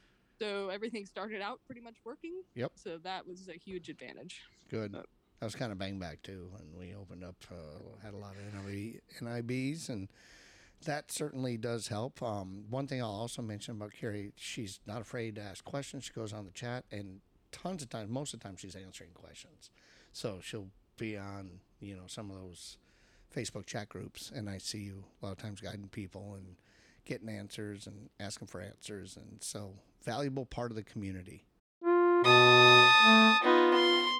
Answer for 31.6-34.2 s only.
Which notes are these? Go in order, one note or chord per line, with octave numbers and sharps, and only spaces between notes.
F4
B2 A5 D#6
A3
B3 D#4 F4
C6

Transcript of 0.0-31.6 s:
So everything started out pretty much working. Yep. So that was a huge advantage. Good. Uh, I was kind of bang back too, and we opened up, uh, had a lot of NIB, NIBs, and that certainly does help. Um, one thing I'll also mention about Keri, she's not afraid to ask questions. She goes on the chat, and tons of times, most of the time, she's answering questions. So she'll be on, you know, some of those Facebook chat groups, and I see you a lot of times guiding people and getting answers and asking for answers, and so valuable part of the community.